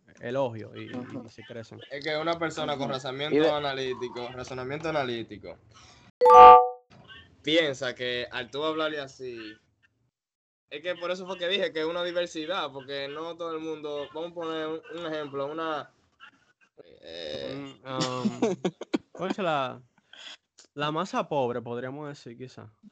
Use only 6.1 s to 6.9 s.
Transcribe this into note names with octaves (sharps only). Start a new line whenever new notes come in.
B4 F#5 A5 D6